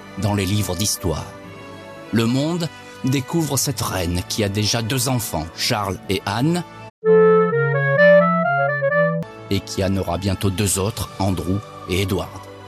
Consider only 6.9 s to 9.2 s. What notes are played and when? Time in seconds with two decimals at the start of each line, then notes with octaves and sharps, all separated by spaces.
7.05 F3 A4
7.51 C#3 A#4
7.74 C#5
7.98 F3 D5
8.21 E5
8.44 C#3 F5
8.59 C#5
8.68 D5
8.82 C#5
8.91 E3 D5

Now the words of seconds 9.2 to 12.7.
et qui en aura bientôt deux autres, Andrew et Edward.